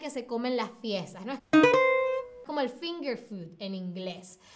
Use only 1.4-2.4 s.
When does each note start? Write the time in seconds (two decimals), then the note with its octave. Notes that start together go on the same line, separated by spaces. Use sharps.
1.53 D#4
1.63 B4
1.73 C5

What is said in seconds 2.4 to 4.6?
como el finger food en inglés,